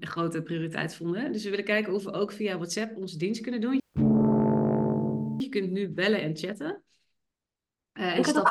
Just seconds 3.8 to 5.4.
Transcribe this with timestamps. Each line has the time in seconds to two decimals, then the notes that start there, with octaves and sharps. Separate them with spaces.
3.97 G#1 C#3 A3 D4